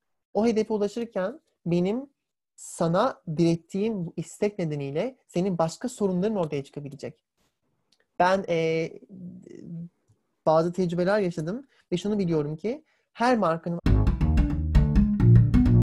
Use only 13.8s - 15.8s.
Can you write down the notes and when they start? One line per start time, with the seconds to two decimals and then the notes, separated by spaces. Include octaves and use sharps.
13.86 G#1
14.07 E4
14.21 D#2
14.37 D4
14.50 D#2
14.75 D2
14.95 G#3
15.20 A#1
15.35 D3
15.54 B3
15.66 A#1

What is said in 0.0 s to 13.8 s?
o hedefe ulaşırken benim sana direttiğim bu istek nedeniyle senin başka sorunların ortaya çıkabilecek. Ben e, bazı tecrübeler yaşadım ve şunu biliyorum ki her markanın